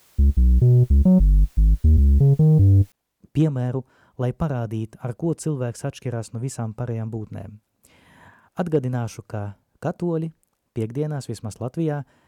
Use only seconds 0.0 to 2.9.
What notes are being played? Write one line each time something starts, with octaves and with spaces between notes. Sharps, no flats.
C#2
B1
B2
C#2
F#3
G1
G#1
D#2
C#2
C#3
D#3
G2